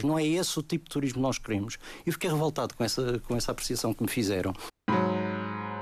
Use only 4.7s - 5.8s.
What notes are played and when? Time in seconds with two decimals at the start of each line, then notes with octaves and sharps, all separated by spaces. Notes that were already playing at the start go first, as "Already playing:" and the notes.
4.88 G#2 F#3 B5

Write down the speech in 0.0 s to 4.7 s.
Não é esse o tipo de turismo que nós queremos. E fiquei revoltado com essa, com essa apreciação que me fizeram.